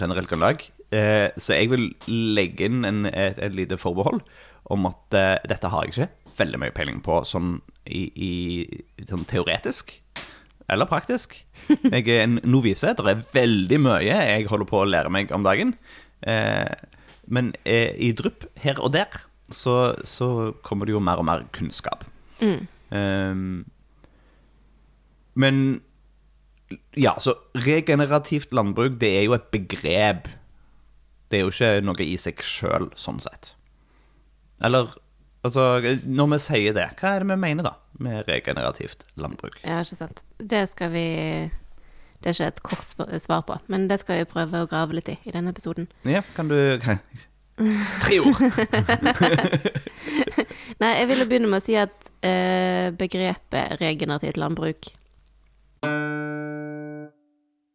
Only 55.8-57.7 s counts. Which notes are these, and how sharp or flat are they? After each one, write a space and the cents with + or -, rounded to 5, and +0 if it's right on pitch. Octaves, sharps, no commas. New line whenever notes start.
D3 +30